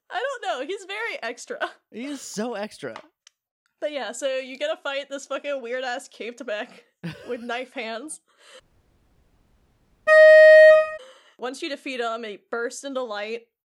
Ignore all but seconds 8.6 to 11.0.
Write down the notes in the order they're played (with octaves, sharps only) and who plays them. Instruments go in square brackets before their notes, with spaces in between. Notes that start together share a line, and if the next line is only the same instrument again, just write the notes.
[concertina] D#5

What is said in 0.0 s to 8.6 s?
I don't know, he's very extra. He is so extra. But yeah, so you get to fight this fucking weird ass caped mech with knife hands.